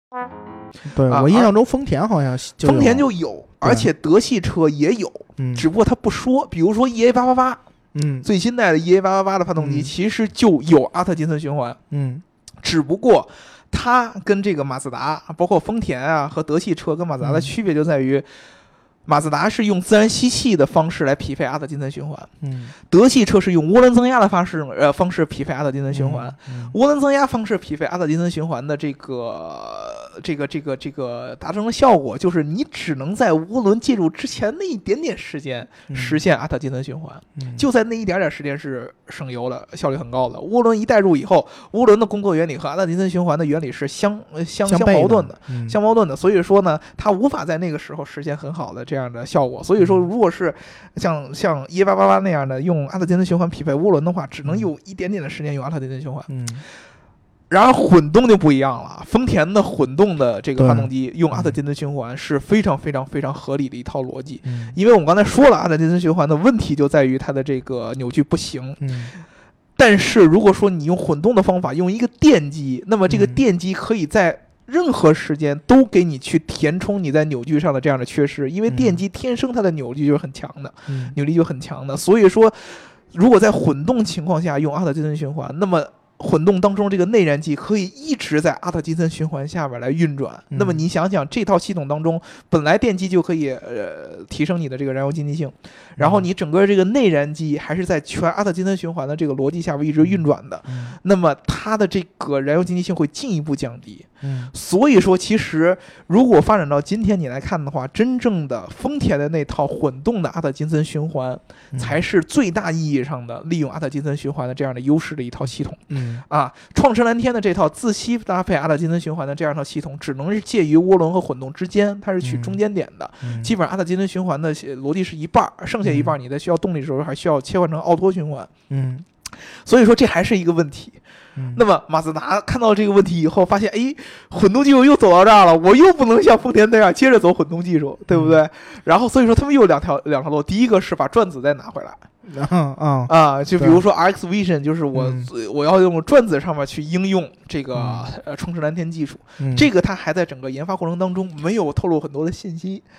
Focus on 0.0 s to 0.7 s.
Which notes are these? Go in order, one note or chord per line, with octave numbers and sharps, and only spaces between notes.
B3
F2
G#2
A2